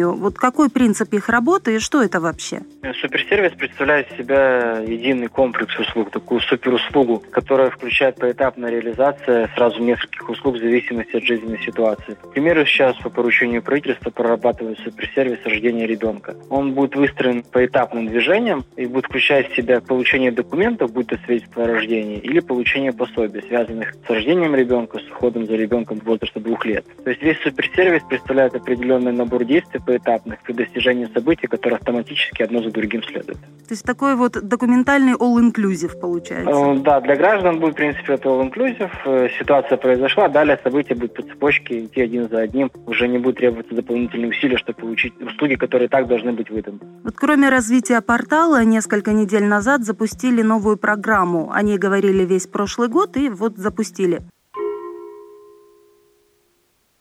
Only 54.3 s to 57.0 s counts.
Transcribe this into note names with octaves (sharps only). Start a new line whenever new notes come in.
F4 G#4 C6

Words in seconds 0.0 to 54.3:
Вот какой принцип их работы и что это вообще? Суперсервис представляет из себя единый комплекс услуг, такую суперуслугу, которая включает поэтапная реализация сразу нескольких услуг в зависимости от жизненной ситуации. К примеру, сейчас по поручению правительства прорабатывает суперсервис рождения ребенка. Он будет выстроен поэтапным движением и будет включать в себя получение документов, будь то свидетельство о рождении, или получение пособий, связанных с рождением ребенка, с уходом за ребенком возраста двух лет. То есть весь суперсервис представляет определенный набор действий поэтапных при достижении событий, которые автоматически одно за другим следуют. То есть такой вот документальный all-inclusive получается? Э, да, для граждан будет, в принципе, это all-inclusive. Э, ситуация произошла, далее события будут по цепочке идти один за одним. Уже не будет требоваться дополнительные усилия, чтобы получить услуги, которые и так должны быть выданы. Вот кроме развития портала, несколько недель назад запустили новую программу. О ней говорили весь прошлый год и вот запустили.